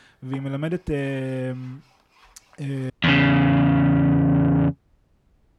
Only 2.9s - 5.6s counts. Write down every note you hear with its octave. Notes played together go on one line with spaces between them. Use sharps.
E2 C#3